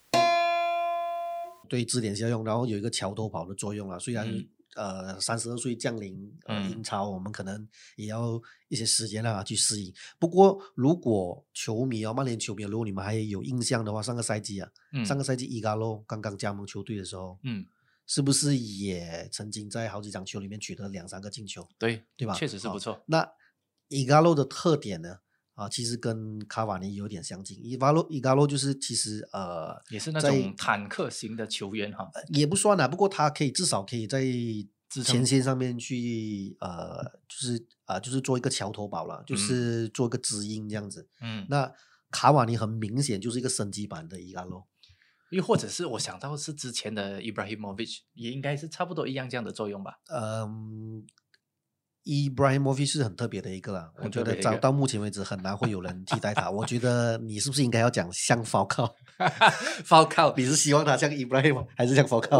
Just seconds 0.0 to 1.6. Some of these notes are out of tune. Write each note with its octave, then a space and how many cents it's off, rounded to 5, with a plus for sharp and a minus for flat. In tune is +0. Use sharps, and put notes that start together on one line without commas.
F4 -30